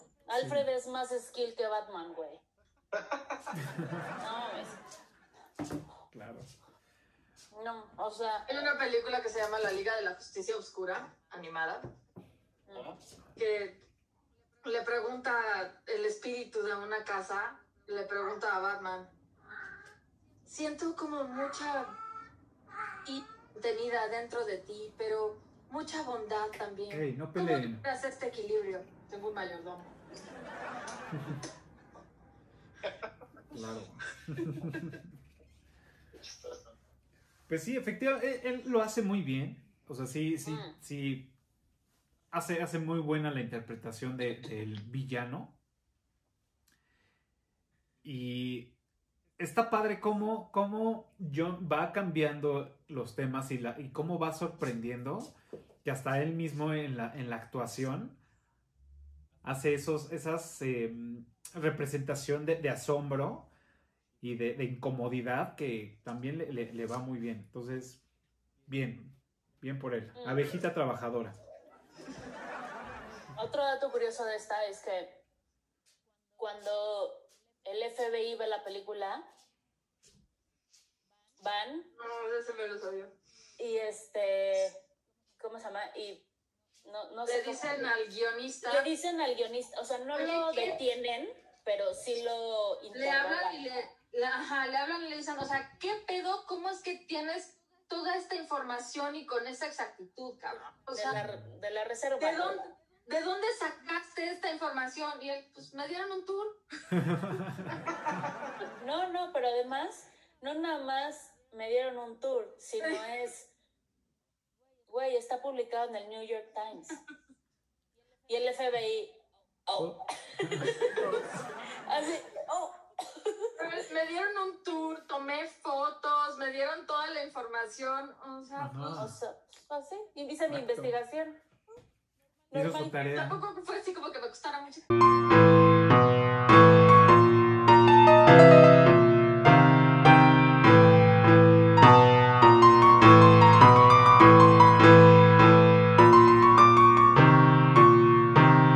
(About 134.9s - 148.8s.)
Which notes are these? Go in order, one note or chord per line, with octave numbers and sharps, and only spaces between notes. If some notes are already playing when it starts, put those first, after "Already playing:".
Already playing: A#2 D6
C6
A2 E3
B2
A2 E3 C#6
C#6
A#2 C6
A#2 A#5
A5
D#5
C3 E3 F5
E5
D#5
E5
A#2
C3 D#3 F5
C3 D#3 G5
A2 E3
A2 E3
A#5
B2 A5
A#2 A#5
C6
C#6
A2 E3 C#6
C6
A#5
C6
B2 B5
C#6
D6
D6
A2 E3 C#6
C6
B5
A2 E3
A2 E3
A#2 B5
C6
C6
C#6
A#2 D6
C#6
C#6
C3 D#3
A#2 C#6
C3 D#3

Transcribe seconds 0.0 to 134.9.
Alfred es más skill que Batman, güey. No mames. Claro. No, o sea, Hay una película que se llama La Liga de la Justicia Oscura, animada, ¿no? que le pregunta el espíritu de una casa le pregunta a Batman, siento como mucha y tenida dentro de ti, pero mucha bondad también. Ey, no ¿Cómo peleen. logras este equilibrio? Tengo un mayordomo. Claro. Pues sí, efectivamente, él, él lo hace muy bien. O sea, sí, sí, Mm. sí. Hace, hace muy buena la interpretación de- del villano. Y está padre cómo, cómo John va cambiando los temas y, la, y cómo va sorprendiendo que hasta él mismo en la, en la actuación hace esos, esas eh, representación de, de asombro y de, de incomodidad que también le, le- le va muy bien. Entonces, bien, bien por él. Mm. Abejita trabajadora. Otro dato curioso de esta es que cuando el FBI ve la película, van No, ese me lo sabía. y este, ¿cómo se llama? Y no, no sé Le cómo- dicen al guionista, le dicen al guionista, o sea, no Oye, lo ¿qué? detienen, pero sí lo le hablan y le, le- ajá, le hablan y le dicen, o sea, ¿qué pedo? ¿Cómo es que tienes toda esta información y con esa exactitud, cabrón? O de, la, de la reserva. ¿de dónde, ¿de dónde sacaste esta información? Y él, pues me dieron un tour. No, no, pero además, no nada más me dieron un tour, sino es, güey, está publicado en el New York Times. Y el FBI, oh, así, oh. Me dieron un tour, tomé fotos, me dieron toda la información. O sea, Ajá. O sea, así, y hice mi investigación. Hizo Normal. su tarea. tampoco fue así como que me costara mucho.